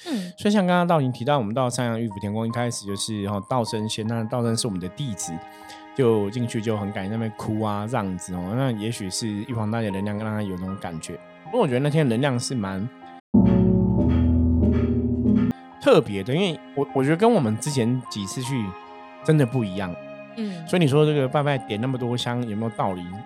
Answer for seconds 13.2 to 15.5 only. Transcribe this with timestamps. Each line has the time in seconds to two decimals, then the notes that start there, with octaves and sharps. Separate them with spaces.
13.34 B1 A2 F#3
13.97 E1 E2 B2
14.60 A#2 G3 B3 D#4 G#4
15.24 A#2 F3 G#3 B3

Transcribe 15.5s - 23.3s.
特别的，因为我我觉得跟我们之前几次去真的不一样。嗯，所以你说这个拜拜点那么多香有没有道理？